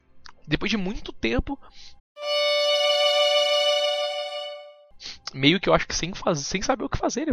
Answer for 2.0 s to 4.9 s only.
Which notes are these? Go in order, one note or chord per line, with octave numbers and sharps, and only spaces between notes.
D5 F#5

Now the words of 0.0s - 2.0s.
Depois de muito tempo,